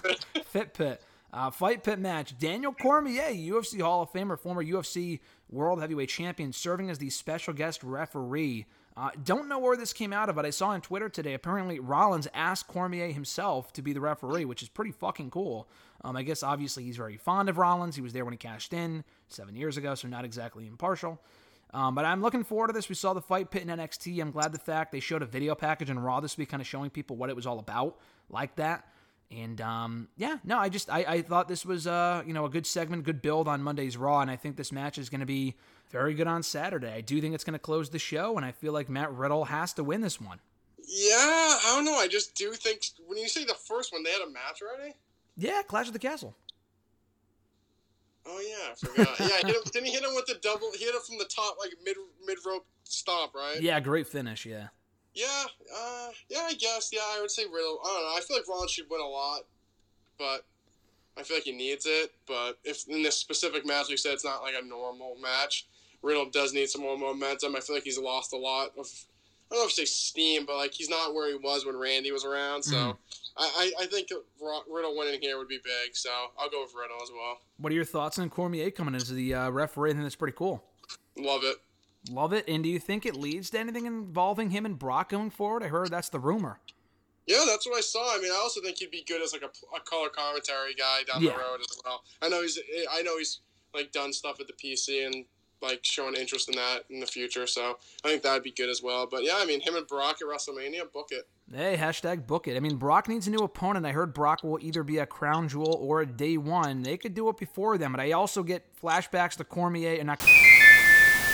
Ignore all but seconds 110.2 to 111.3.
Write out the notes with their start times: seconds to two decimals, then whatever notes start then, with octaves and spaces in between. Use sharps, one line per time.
110.27 D#7
110.35 D7
110.44 C7
110.52 C#7
110.60 A6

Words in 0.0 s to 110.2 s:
fit pit, uh, fight pit match. Daniel Cormier, UFC Hall of Famer, former UFC World Heavyweight Champion, serving as the special guest referee. Uh, don't know where this came out of, but I saw on Twitter today. Apparently, Rollins asked Cormier himself to be the referee, which is pretty fucking cool. Um, I guess obviously he's very fond of Rollins. He was there when he cashed in seven years ago, so not exactly impartial. Um, but I'm looking forward to this. We saw the fight pit in NXT. I'm glad the fact they showed a video package on Raw this week, kind of showing people what it was all about, like that. And um, yeah, no, I just I, I thought this was uh, you know a good segment, good build on Monday's Raw, and I think this match is going to be very good on Saturday. I do think it's going to close the show, and I feel like Matt Riddle has to win this one. Yeah, I don't know. I just do think when you say the first one, they had a match already. Yeah, Clash of the Castle. Oh yeah, I forgot. yeah, hit him, didn't he hit him with the double? He hit him from the top, like mid mid rope stomp, right? Yeah, great finish. Yeah. Yeah, uh, yeah, I guess. Yeah, I would say Riddle. I don't know. I feel like Rollins should win a lot, but I feel like he needs it. But if in this specific match, like you said, it's not like a normal match. Riddle does need some more momentum. I feel like he's lost a lot of. I don't know if you say steam, but like he's not where he was when Randy was around. So I, I, I think Riddle winning here would be big. So I'll go with Riddle as well. What are your thoughts on Cormier coming as the uh, referee? I think that's pretty cool. Love it. Love it. And do you think it leads to anything involving him and Brock going forward? I heard that's the rumor. Yeah, that's what I saw. I mean, I also think he'd be good as like a, a color commentary guy down Yeah. the road as well. I know he's I know he's like done stuff at the PC and like showing interest in that in the future. So I think that'd be good as well. But yeah, I mean, him and Brock at WrestleMania, book it. Hey, hashtag book it. I mean, Brock needs a new opponent. I heard Brock will either be a crown jewel or a day one. They could do it before them, but I also get flashbacks to Cormier, and not